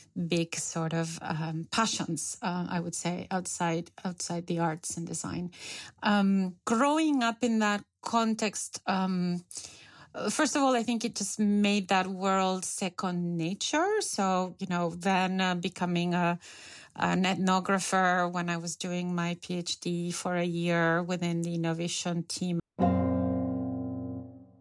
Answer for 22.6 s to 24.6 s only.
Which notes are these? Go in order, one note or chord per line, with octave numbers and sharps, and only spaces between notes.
F#2 A#2 C4 G#4 C5 F5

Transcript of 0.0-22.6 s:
big sort of um, passions. Uh, I would say outside outside the arts and design. Um, growing up in that context. Um, first of all, I think it just made that world second nature. So, you know, then uh, becoming a, an ethnographer when I was doing my PhD for a year within the innovation team